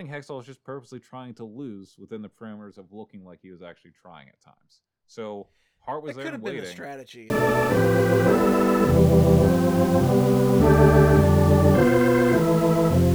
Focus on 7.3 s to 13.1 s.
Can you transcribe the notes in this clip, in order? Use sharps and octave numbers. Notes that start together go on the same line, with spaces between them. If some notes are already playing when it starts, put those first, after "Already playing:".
Already playing: B2 A3 D4 A4 D5
A2 F3 C4 G4 B4
G3 B3 E4 A4
E2 C3 E3 G3
G2 F3 C4
C3 G3 B3
D2 D3 A3 D4 G4
F2 D3 G3 D4
B2 B3 F4 C5
E3 A3 E4
F2 C3 F3